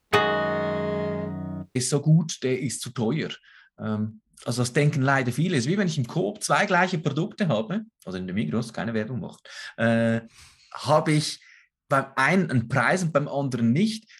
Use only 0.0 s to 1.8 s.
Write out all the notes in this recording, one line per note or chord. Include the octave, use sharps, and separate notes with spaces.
F#2 D#3 G#3 F#4 G#4